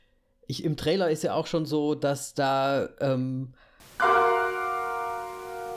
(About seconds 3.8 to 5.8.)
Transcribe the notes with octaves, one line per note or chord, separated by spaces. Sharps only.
F#4 A#4 F5 C6 D6 F#6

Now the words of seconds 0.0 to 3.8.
ich, Im Trailer ist ja auch schon so, dass da ähm,